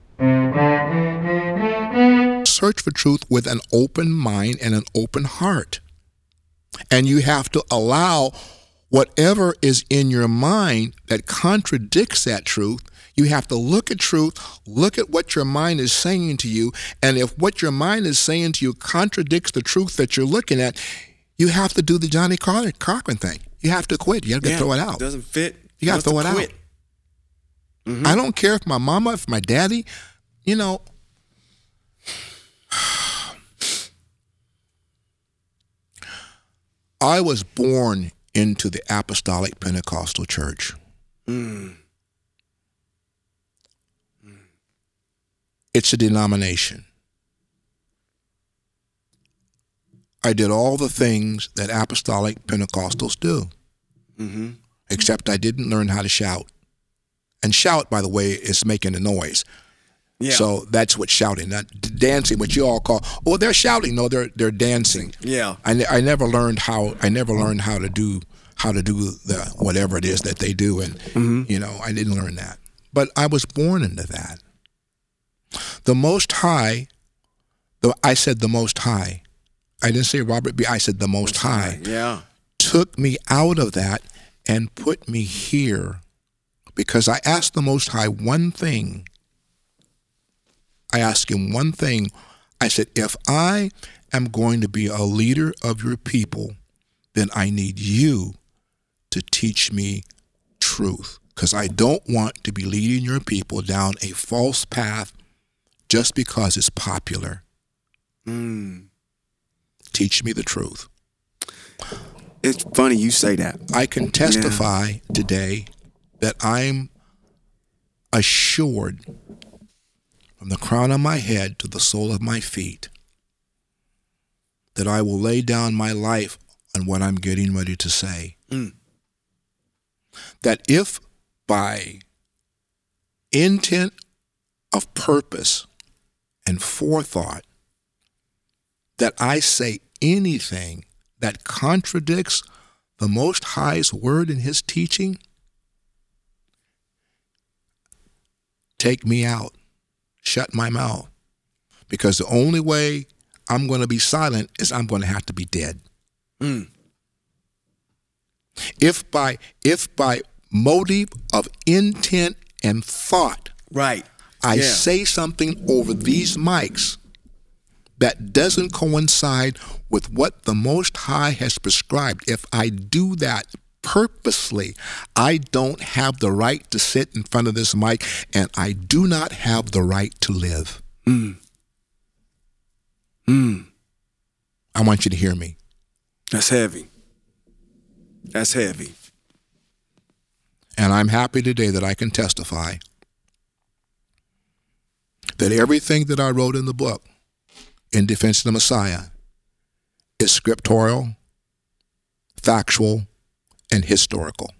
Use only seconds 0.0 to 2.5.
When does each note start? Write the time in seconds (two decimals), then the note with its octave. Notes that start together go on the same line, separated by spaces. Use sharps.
0.19 C3
0.54 D3
0.89 E3
1.24 F3
1.59 A3
1.93 B3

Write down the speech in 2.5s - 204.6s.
search for truth with an open mind and an open heart. And you have to allow whatever is in your mind that contradicts that truth. You have to look at truth, look at what your mind is saying to you, and if what your mind is saying to you contradicts the truth that you're looking at, you have to do the Johnnie Cochran thing. You have to quit. You have to Yeah, throw it out. It doesn't fit. You Wants to throw it out. Quit. I don't care if my mama, if my daddy, you know. I was born into the Apostolic Pentecostal Church. It's a denomination. I did all the things that Apostolic Pentecostals do, mm-hmm. except I didn't learn how to shout. And shout, by the way, is making a noise. Yeah. So that's what shouting, not dancing, what you all call. Oh, they're shouting. No, they're they're dancing. Yeah. I, ne- I never learned how I never learned how to do how to do the whatever it is that they do, and mm-hmm. you know I didn't learn that. But I was born into that. The Most High, the I said the Most High. I didn't say Robert B. I said the Most High yeah. took me out of that and put me here because I asked the Most High one thing. I asked him one thing. I said, if I am going to be a leader of your people, then I need you to teach me truth because I don't want to be leading your people down a false path just because it's popular. Hmm. Teach me the truth. It's funny you say that. I can testify today that I'm assured from the crown of my head to the sole of my feet that I will lay down my life on what I'm getting ready to say. Mm. That if by intent of purpose and forethought that I say anything that contradicts the Most High's word in His teaching, take me out, shut my mouth. Because the only way I'm going to be silent is I'm going to have to be dead. Hmm. If by if by motive of intent and thought Right. I Yeah. say something over these mics that doesn't coincide with what the Most High has prescribed, if I do that purposely, I don't have the right to sit in front of this mic and I do not have the right to live. Mm. Mm. I want you to hear me. That's heavy. That's heavy. And I'm happy today that I can testify that everything that I wrote in the book in defense of the Messiah is scriptural, factual, and historical.